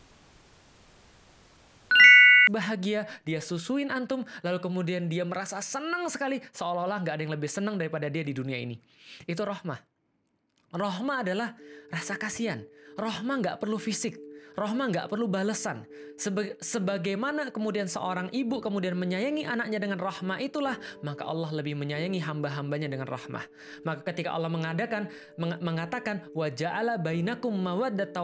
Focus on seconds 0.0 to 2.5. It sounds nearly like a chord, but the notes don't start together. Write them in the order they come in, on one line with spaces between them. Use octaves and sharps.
F#6 F7 B6 C#7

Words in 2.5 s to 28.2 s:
bahagia. Dia susuin antum. Lalu kemudian dia merasa senang sekali. Seolah-olah nggak ada yang lebih senang daripada dia di dunia ini. Itu rahmah. Rohma adalah rasa kasihan. Rohma nggak perlu fisik. Rohma nggak perlu balasan. Seba sebagaimana kemudian seorang ibu kemudian menyayangi anaknya dengan rahmah itulah, maka Allah lebih menyayangi hamba-hambanya dengan rahmah. Maka ketika Allah mengadakan meng mengatakan waja'ala bainakum mawaddata